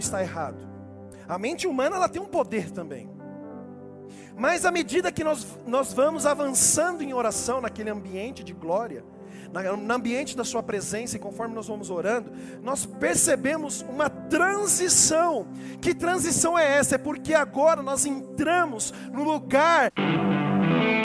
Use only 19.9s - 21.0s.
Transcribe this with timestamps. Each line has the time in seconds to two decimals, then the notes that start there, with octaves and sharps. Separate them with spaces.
19.98 D3 G3
20.07 E3
20.15 G2
20.31 D3
20.47 G2
20.62 E3
20.71 B3
20.79 A3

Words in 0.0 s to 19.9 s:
está errado. A mente humana ela tem um poder também. Mas à medida que nós, nós vamos avançando em oração naquele ambiente de glória, no ambiente da Sua presença, e conforme nós vamos orando, nós percebemos uma transição. Que transição é essa? É porque agora nós entramos no lugar